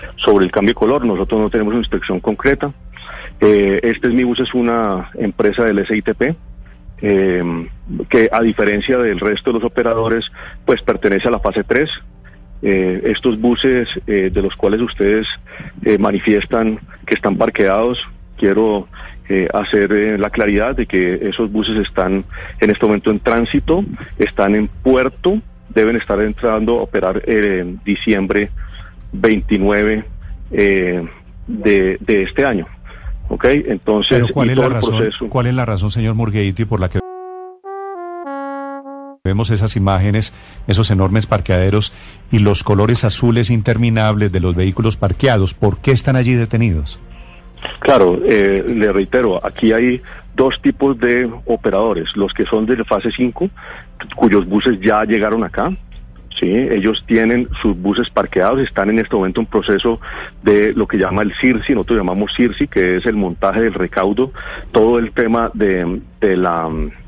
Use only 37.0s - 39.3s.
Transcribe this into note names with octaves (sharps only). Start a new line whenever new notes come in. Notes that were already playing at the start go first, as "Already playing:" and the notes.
Already playing: F#4
G4
F4
C#4
C#4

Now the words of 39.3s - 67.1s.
vemos esas imágenes, esos enormes parqueaderos y los colores azules interminables de los vehículos parqueados? ¿Por qué están allí detenidos? Claro, eh, le reitero, aquí hay dos tipos de operadores, los que son de fase 5, cuyos buses ya llegaron acá, ¿sí? Ellos tienen sus buses parqueados, están en este momento en proceso de lo que llama el CIRSI, nosotros llamamos CIRSI, que es el montaje del recaudo, todo el tema de, la mm,